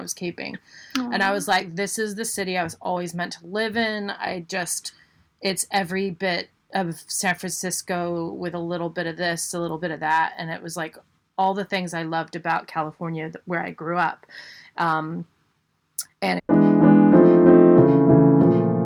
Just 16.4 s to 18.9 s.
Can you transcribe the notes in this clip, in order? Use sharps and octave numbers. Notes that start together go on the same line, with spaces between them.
E3 G#3 B3 D4
E3 G#3 B3 D4
F3 A3 C4 D#4
F3 A3 C4 D#4
C#3 E3 A3
C#3 E3 A3
A#2 F3 A3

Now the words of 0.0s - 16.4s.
was keeping, and I was like, this is the city I was always meant to live in. I just it's every bit of San Francisco with a little bit of this, a little bit of that, and it was like all the things I loved about California where I grew up. Um, and